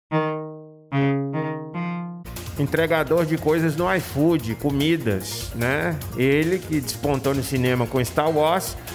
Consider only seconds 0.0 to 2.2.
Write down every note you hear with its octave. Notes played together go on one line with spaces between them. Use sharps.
D#3
C#3
D#3
F3